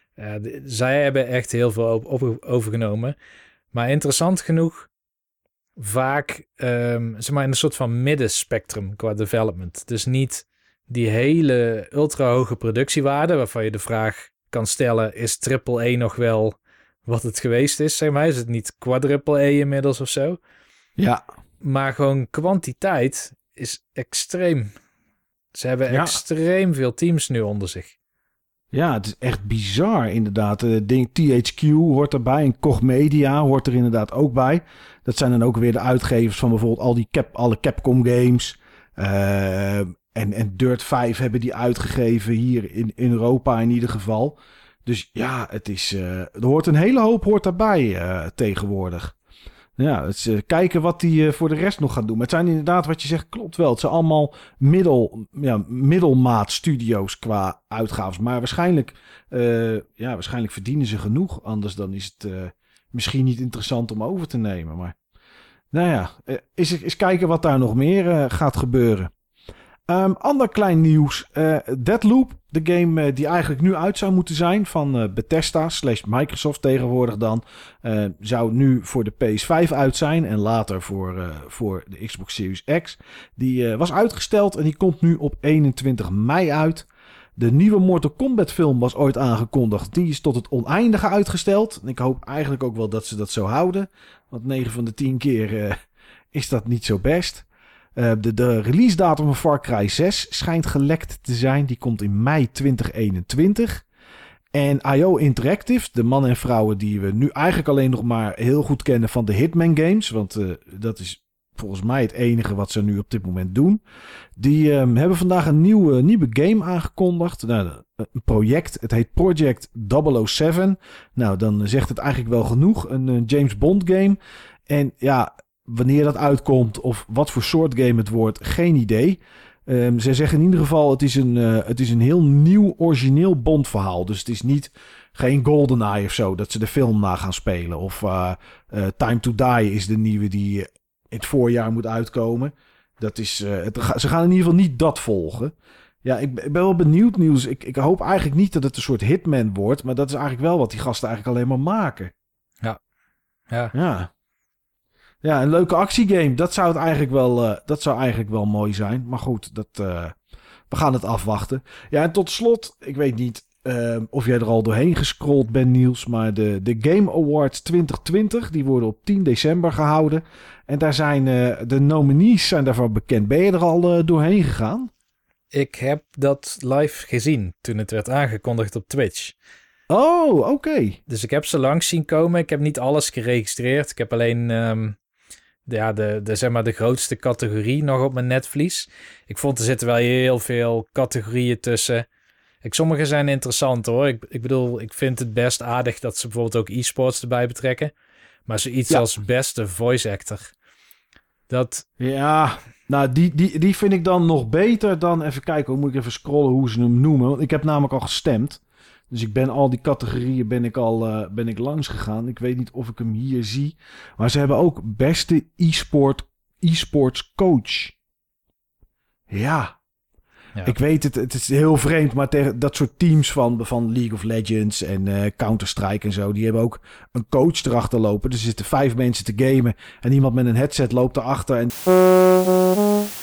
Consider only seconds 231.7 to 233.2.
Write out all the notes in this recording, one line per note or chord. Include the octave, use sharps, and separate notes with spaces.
F#3
F#3
G#3